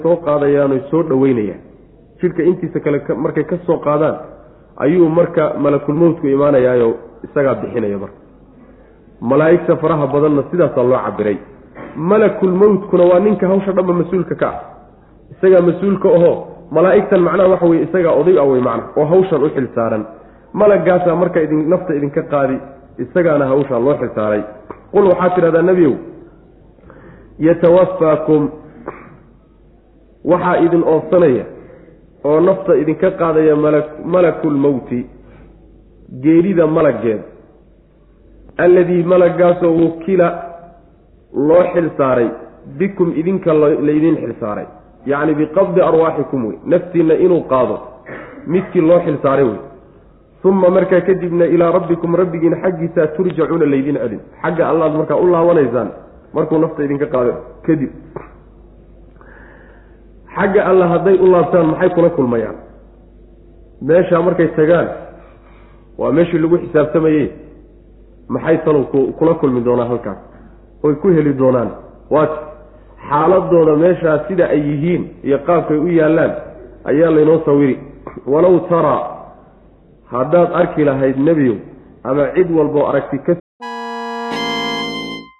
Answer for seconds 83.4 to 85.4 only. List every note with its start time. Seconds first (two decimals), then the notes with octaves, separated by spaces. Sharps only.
83.62 A#3 G#5 B5
84.31 A1 C6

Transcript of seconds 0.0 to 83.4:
soo qaadayaanoy soo dhoweynayaan. Jidhka intiisa kale markay ka soo qaadaan ayuu marka malakulmowtku imaanayaayo isagaa bixinaya marka malaa'igta faraha badanna sidaasaa loo cabiray malakul mowtkuna waa ninka hawsha dhanba mas'uulka ka ah. Isagaa mas'uulka aho malaa'igtan macnaha waxa weye isagaa oday ah wey macna oo hawshan u xil saaran. Malagaasaa marka idin nafta idinka qaadi isagaana hawshaa loo xilsaaray qul waxaad tidhahdaa nebiyow yatawafaakum waxaa idin oofsanaya oo nafta idinka qaadaya malakul mowti geerida malaggeed alladii malaggaasoo wukila loo xil saaray bikum idinka laydin xil saaray. Yacni biqabdi arwaaxikum wey naftiinna inuu qaado midkii loo xil saaray wey. Uma markaa kadibna ilaa rabbikum rabbigiina xaggiisaa turjacuuna laydin celin. Xagga allaad markaa u laabanaysaan markuu nafta idinka qaado kadib. Xagga alla hadday u laabtaan maxay kula kulmayaan? Meeshaa markay tagaan waa meeshii lagu xisaabtamayey. Maxay talow kula kulmi doonaan halkaas? Oy ku heli doonaan. Waat xaaladooda meeshaa sida ay yihiin iyo qaabkay u yaallaan ayaa laynoo sawiri. Walow taraa haddaad arki lahayd nebiyow ama cid walboo aragti ka